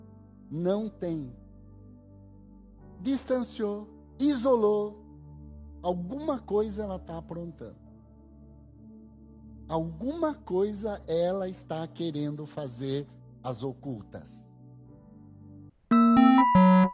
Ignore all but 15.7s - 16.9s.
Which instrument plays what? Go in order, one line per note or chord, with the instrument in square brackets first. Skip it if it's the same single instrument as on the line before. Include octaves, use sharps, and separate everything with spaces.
[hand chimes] A#3 E6
[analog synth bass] C4
[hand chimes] B5
[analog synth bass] F#3